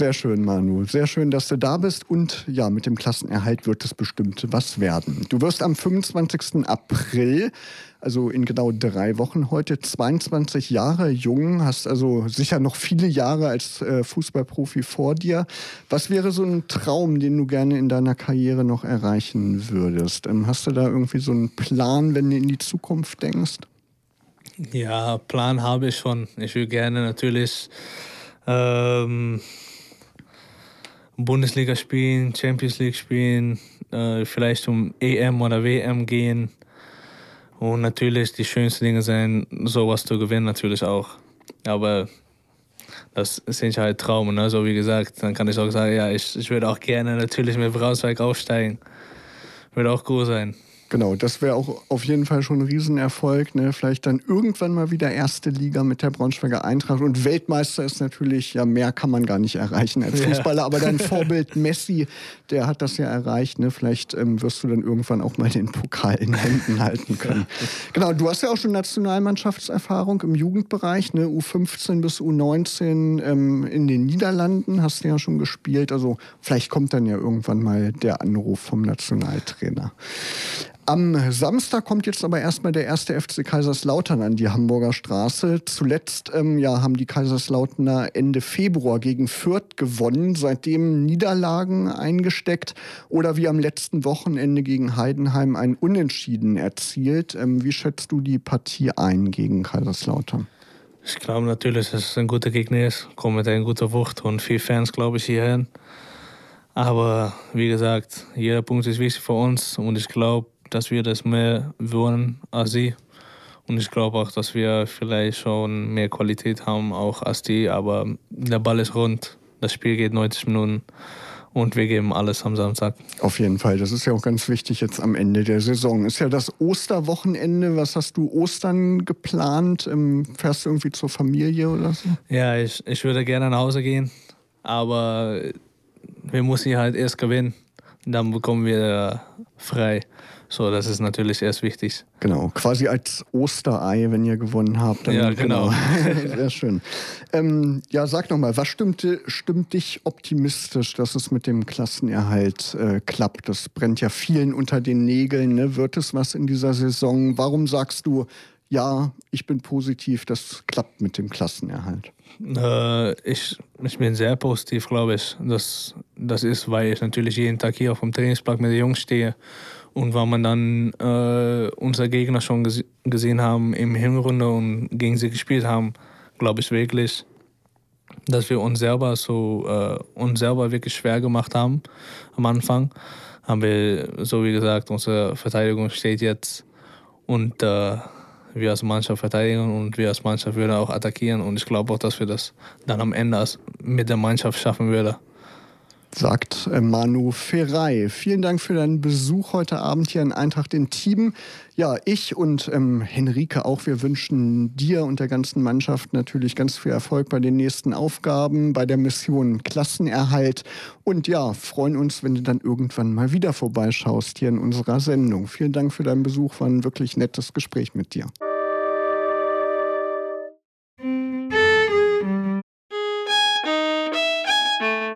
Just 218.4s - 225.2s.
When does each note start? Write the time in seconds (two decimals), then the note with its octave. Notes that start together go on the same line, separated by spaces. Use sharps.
218.41 D#4 G4 D5
221.01 C4
221.53 A4
221.91 G#4
222.25 G3
222.91 G#4
223.28 G#5
223.66 D#4
224.14 E5
224.46 G#5
224.80 A3